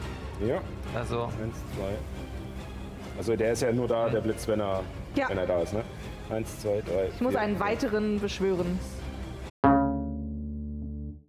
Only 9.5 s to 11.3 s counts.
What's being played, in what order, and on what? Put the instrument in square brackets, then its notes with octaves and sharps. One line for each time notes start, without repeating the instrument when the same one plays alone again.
[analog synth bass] D2 [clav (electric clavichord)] C#3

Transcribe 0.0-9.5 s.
Ja, Also 1, 2. Also der ist ja nur da, der Blitz, wenn er, Ja. wenn er da ist, ne? 1, 2, 3. Ich muss einen weiteren beschwören.